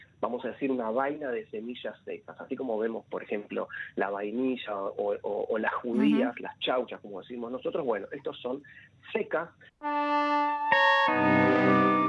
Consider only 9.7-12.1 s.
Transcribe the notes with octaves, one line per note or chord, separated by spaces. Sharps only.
D4 A5
C#5 A#5
G2 C3 B3 D#4
D6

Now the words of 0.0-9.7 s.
vamos a decir, una vaina de semillas secas, así como vemos, por ejemplo, la vainilla o, las judías, las chauchas, como decimos nosotros, bueno, estos son secas